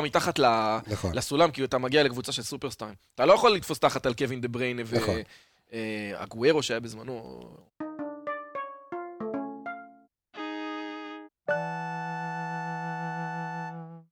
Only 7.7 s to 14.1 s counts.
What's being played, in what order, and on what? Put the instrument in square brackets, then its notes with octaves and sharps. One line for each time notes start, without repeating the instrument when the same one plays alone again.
[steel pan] D#4
D4
D5
C#5
F4
A3
C#4
F5
[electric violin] D#4 G#4
[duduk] E3 [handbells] D5 F#6 [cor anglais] F#5 [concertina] A5